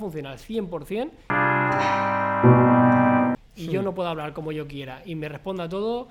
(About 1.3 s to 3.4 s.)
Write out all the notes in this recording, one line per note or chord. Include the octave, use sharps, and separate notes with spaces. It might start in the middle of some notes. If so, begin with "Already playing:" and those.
Already playing: C3 G3 D4 F4 G#4
G#2 G3 C4
B2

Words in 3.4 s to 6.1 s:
y yo no puedo hablar como yo quiera y me responda todo,